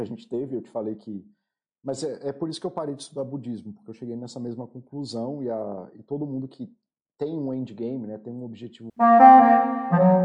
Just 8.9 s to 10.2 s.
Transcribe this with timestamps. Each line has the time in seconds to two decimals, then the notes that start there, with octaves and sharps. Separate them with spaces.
8.99 A#3
9.19 C4
9.39 A#3
9.91 F3
9.98 F#3